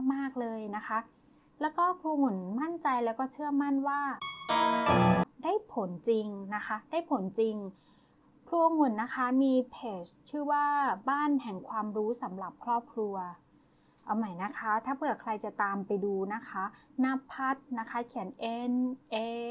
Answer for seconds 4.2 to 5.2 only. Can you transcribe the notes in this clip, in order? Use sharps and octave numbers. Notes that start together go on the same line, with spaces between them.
C#6
A#3 D#4 E4
B1 F2 D5 E5 G#5 A5